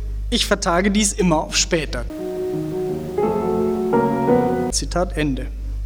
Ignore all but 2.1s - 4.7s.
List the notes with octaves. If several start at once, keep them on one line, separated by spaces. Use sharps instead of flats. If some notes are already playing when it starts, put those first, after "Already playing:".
Already playing: D#4
F#3
F#3
D#3
F#3
D#2
F#3
G#4
F2 A3 A4
F#3
F#3
F#3
C#3 A#3 A#4
F#3
F2 B3 B4
F#3